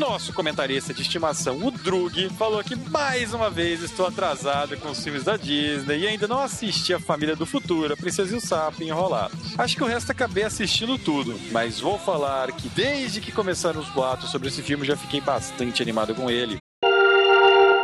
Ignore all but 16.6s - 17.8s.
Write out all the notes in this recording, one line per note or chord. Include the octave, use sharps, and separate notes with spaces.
G4 A#4 F5 F6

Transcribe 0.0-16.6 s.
O nosso comentarista de estimação, o Drug, falou que mais uma vez estou atrasado com os filmes da Disney e ainda não assisti a Família do Futuro, a Princesa e o Sapo enrolados. Acho que o resto acabei assistindo tudo, mas vou falar que desde que começaram os boatos sobre esse filme já fiquei bastante animado com ele.